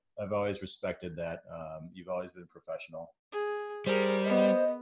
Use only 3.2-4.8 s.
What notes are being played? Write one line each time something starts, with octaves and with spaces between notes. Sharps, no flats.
G#4
G3 G#4 A#4 C5
B3 D#5